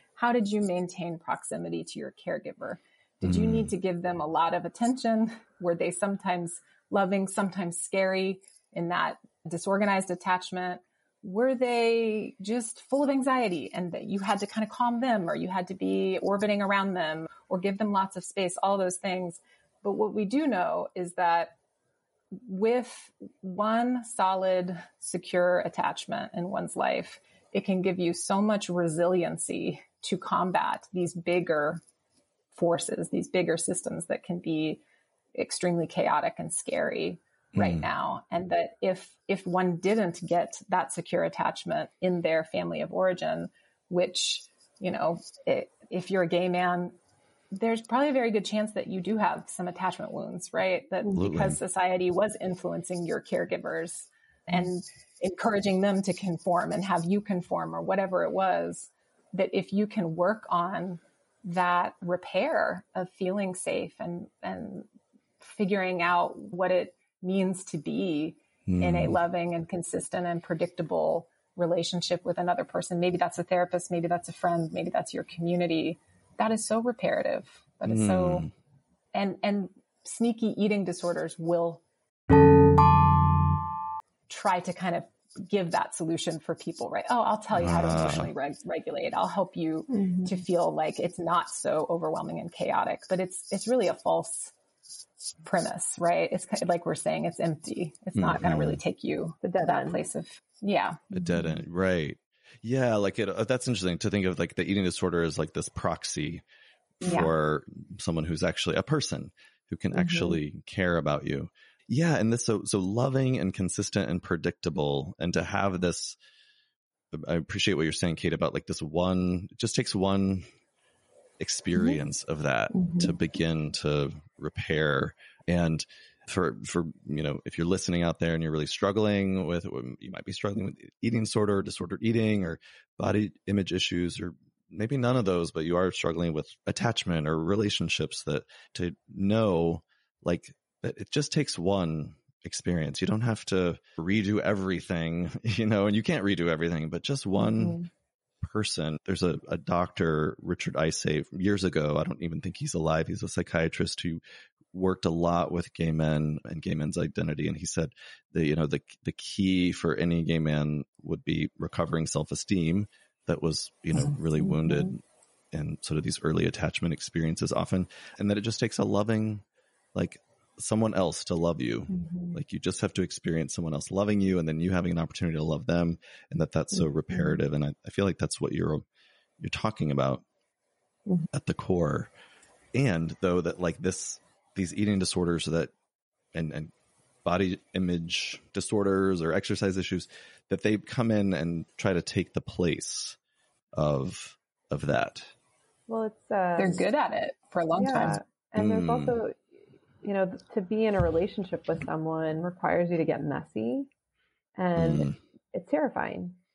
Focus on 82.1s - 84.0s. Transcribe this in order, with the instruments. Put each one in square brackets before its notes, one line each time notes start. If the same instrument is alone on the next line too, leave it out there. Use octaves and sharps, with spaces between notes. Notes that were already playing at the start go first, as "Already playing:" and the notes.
[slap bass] F2 D3 F#3 [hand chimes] C#4 A4 A5
[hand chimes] A5 C6 D6